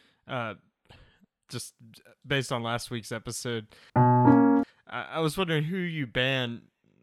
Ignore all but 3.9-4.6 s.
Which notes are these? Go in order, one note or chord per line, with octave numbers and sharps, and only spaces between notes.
B2
A#3 C#4